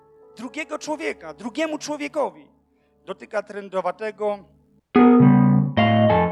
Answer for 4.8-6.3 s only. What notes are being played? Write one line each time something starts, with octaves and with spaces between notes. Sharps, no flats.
B3 G#4 A#4
C#3 G3
A2 D#5 F5
F2 A4 G#5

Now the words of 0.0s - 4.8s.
drugiego człowieka, drugiemu człowiekowi. Dotyka trendowatego,